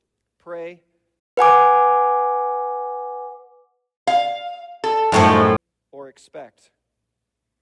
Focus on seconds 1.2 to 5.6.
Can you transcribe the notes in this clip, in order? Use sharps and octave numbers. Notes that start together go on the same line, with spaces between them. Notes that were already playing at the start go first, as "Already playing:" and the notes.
B4 F#5 G#5 D6
F5
A4
F#2 A2 D#3 F3 G#3 A3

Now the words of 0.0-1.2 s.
pray,